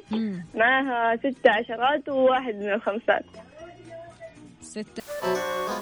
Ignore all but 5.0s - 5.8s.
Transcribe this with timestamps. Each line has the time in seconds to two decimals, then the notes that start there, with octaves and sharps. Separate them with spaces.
5.08 D5
5.22 B2 F#3 C5 E5 A5 B5
5.35 D4 F#4 D5 C#6
5.67 G#3 B3 F4